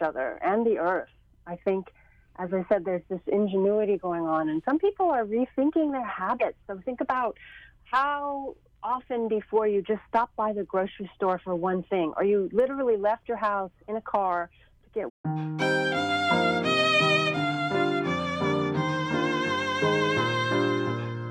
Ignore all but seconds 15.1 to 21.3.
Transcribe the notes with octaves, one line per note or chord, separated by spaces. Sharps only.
D#3
G3 C4 D#4 G5
G2 F5
F3 A#3 D#4
C3 D#5
D#3 G3
D3 F5
G3 D4 F4
F2 D5
D3 G3 A#3 D4
D#3 C5
A#3 D4 F4
G2
D#3 G#3 D#4
A#2
G3 D4 F4
A#2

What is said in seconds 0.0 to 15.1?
other and the earth. I think, as I said, there's this ingenuity going on, and some people are rethinking their habits. So think about how often before you just stopped by the grocery store for one thing, or you literally left your house in a car get